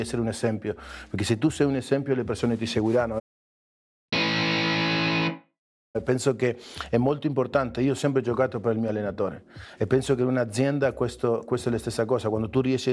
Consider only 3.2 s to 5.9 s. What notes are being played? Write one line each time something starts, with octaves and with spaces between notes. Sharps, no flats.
E3 C#4